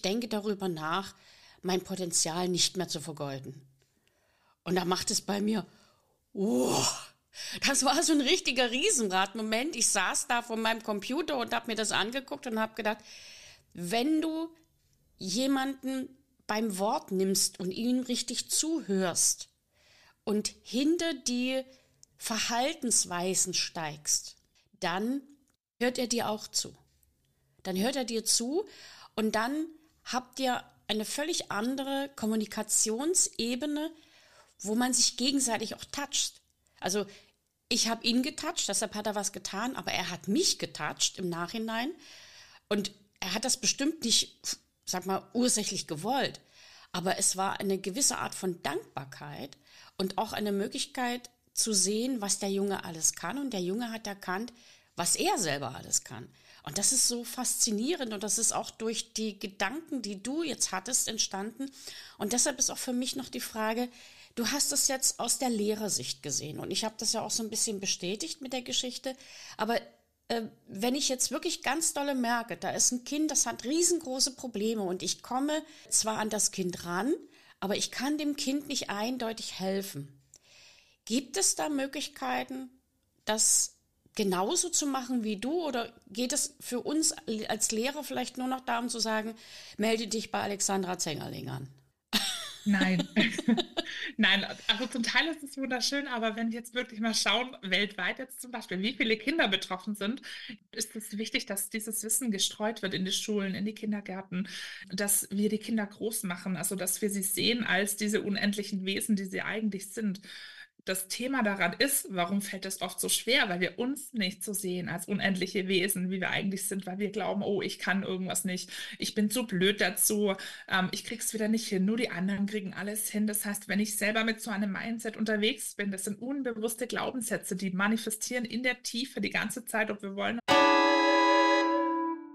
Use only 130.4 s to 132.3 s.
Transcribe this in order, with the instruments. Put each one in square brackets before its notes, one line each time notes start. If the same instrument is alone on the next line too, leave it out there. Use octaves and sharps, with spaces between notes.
[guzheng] D4 F#5 [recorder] E4 [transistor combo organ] G#4 B5 [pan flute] C#5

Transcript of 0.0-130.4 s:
denke darüber nach, mein Potenzial nicht mehr zu vergeuden. Und da macht es bei mir, oh, das war so ein richtiger Riesenrad. Moment, ich saß da vor meinem Computer und habe mir das angeguckt und habe gedacht, wenn du jemanden beim Wort nimmst und ihm richtig zuhörst und hinter die Verhaltensweisen steigst, dann hört er dir auch zu. Dann hört er dir zu und dann habt ihr eine völlig andere Kommunikationsebene, wo man sich gegenseitig auch toucht. Also ich habe ihn getoucht, deshalb hat er was getan, aber er hat mich getoucht im Nachhinein. Und er hat das bestimmt nicht, sag mal, ursächlich gewollt. Aber es war eine gewisse Art von Dankbarkeit und auch eine Möglichkeit zu sehen, was der Junge alles kann. Und der Junge hat erkannt, was er selber alles kann. Und das ist so faszinierend und das ist auch durch die Gedanken, die du jetzt hattest, entstanden. Und deshalb ist auch für mich noch die Frage, du hast es jetzt aus der Lehrersicht gesehen und ich habe das ja auch so ein bisschen bestätigt mit der Geschichte, aber äh, wenn ich jetzt wirklich ganz dolle merke, da ist ein Kind, das hat riesengroße Probleme und ich komme zwar an das Kind ran, aber ich kann dem Kind nicht eindeutig helfen. Gibt es da Möglichkeiten, dass genauso zu machen wie du oder geht es für uns als Lehrer vielleicht nur noch darum zu sagen, melde dich bei Alexandra Zengerling an? Nein. Nein, also zum Teil ist es wunderschön, aber wenn wir jetzt wirklich mal schauen, weltweit jetzt zum Beispiel, wie viele Kinder betroffen sind, ist es wichtig, dass dieses Wissen gestreut wird in die Schulen, in die Kindergärten, dass wir die Kinder groß machen, also dass wir sie sehen als diese unendlichen Wesen, die sie eigentlich sind das Thema daran ist, warum fällt es oft so schwer, weil wir uns nicht so sehen als unendliche Wesen, wie wir eigentlich sind, weil wir glauben, oh, ich kann irgendwas nicht, ich bin zu blöd dazu, ähm, ich krieg's wieder nicht hin, nur die anderen kriegen alles hin. Das heißt, wenn ich selber mit so einem Mindset unterwegs bin, das sind unbewusste Glaubenssätze, die manifestieren in der Tiefe die ganze Zeit, ob wir wollen